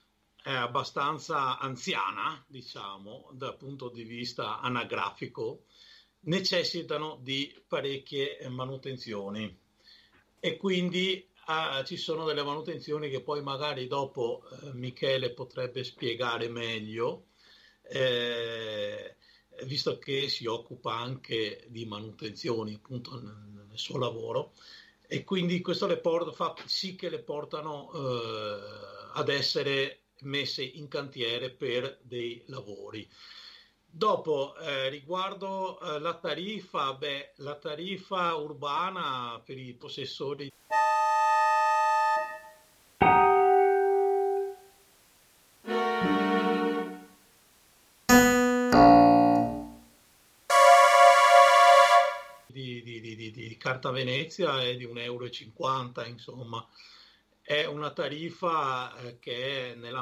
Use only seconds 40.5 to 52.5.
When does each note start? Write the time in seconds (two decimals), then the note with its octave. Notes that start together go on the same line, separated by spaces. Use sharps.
40.71 D#5 A5
43.02 G4 F#5 A#5 D#6
45.66 A3 F#4 A#4
46.02 F#3 G3 D4
48.09 B3
48.73 A#1
50.50 C#5 D5 F5 B5 C#6